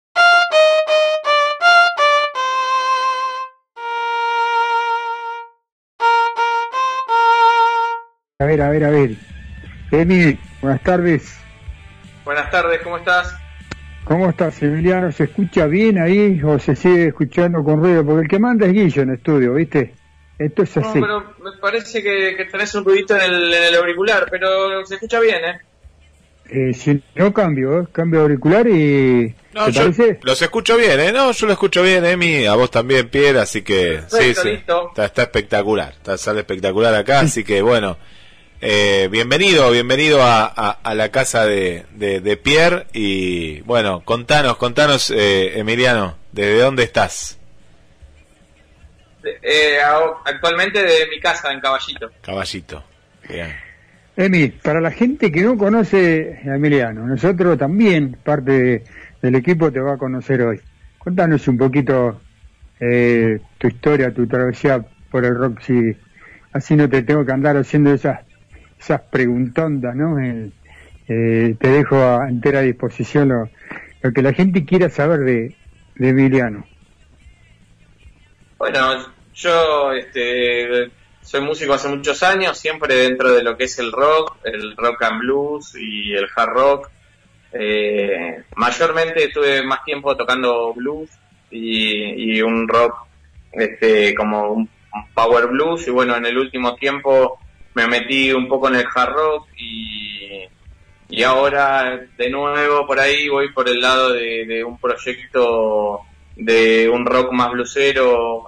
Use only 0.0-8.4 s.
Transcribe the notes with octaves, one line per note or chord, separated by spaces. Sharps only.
F5
D#5
D#5
D5
F5
D5
C5
A#4
A#4
A#4
C5
A#4